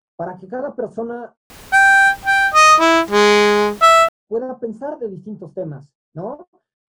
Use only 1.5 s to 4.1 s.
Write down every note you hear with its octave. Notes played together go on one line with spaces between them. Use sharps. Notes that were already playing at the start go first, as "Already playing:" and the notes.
G5
G5
D#5
E4
G#3
E5